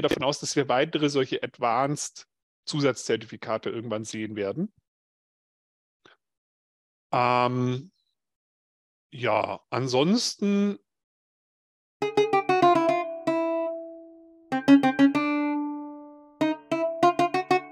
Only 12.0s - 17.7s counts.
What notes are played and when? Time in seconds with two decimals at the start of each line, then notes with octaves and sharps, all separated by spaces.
12.02 G#4
12.17 G#4
12.33 G4
12.49 F#4
12.62 F4
12.75 E4
12.89 F4
13.27 E4
14.52 C4
14.68 C#4
14.83 C4
14.99 C#4
15.15 D4
16.41 D#4
16.71 E4
17.03 F4
17.19 F4
17.34 F#4
17.51 F#4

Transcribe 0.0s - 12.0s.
davon aus, dass wir weitere solche Advanced Zusatzzertifikate irgendwann sehen werden. Ähm, ja, ansonsten